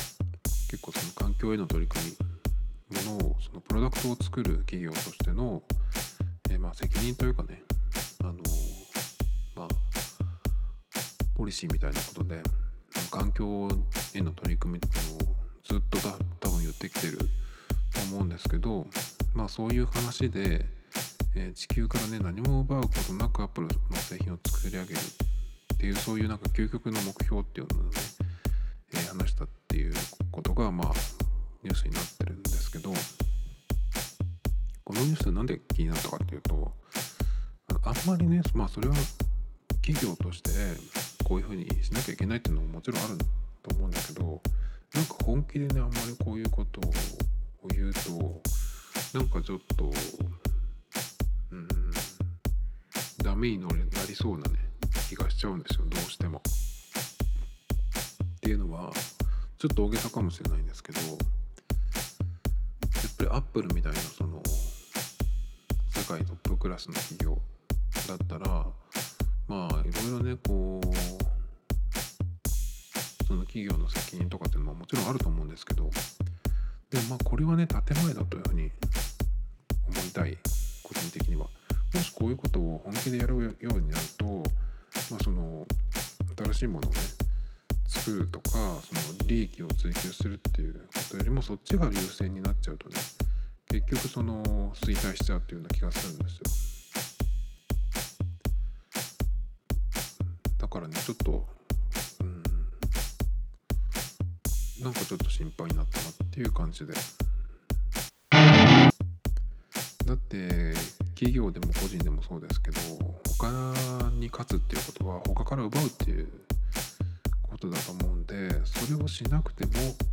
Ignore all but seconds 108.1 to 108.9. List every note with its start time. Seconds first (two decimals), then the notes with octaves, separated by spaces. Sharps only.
108.33 D3 D#3 D4 D#4
108.52 F#2 A3 C4 D4
108.66 C3 E3 B3 C#4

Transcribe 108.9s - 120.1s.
だって企業でも個人でもそうですけど他に勝つっていうことは他から奪うっていうことだと思うんでそれをしなくても